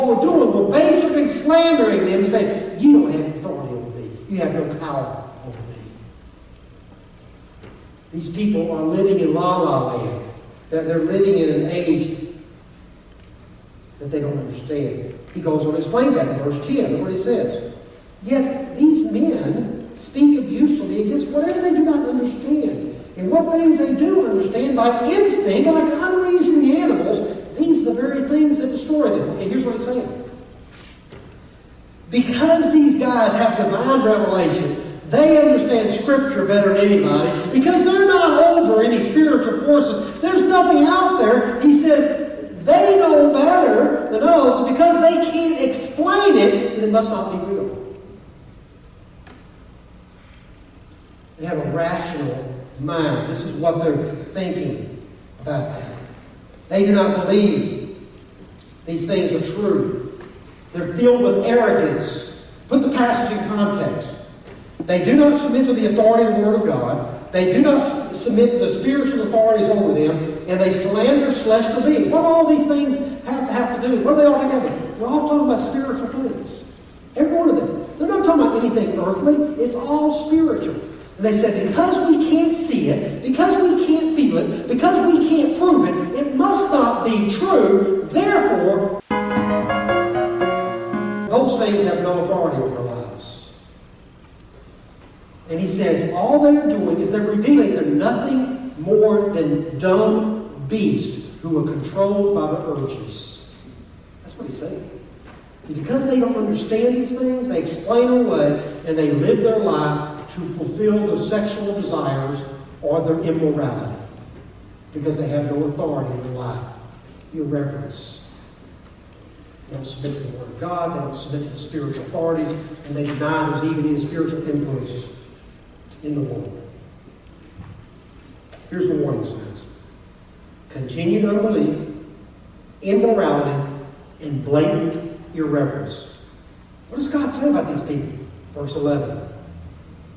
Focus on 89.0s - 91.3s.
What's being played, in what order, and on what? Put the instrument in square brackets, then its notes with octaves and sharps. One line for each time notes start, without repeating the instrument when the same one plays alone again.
[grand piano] G#3 G#4 B4
G#4 B4
G#2
B4 D#5
G#2
C#5 F5
A#2 C#5 F5
A#2 D#5 F#5
F#3 C#5 F5
A#2
G#3